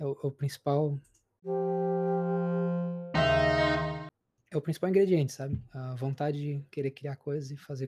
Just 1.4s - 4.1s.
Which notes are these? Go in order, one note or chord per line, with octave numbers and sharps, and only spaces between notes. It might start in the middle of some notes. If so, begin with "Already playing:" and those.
F3 G4
D#2 C#3 D#4 E5 C6